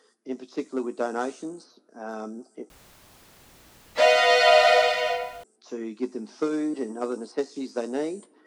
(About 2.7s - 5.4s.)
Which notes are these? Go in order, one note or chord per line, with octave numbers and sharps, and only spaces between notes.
B4 D#5 F5 F#5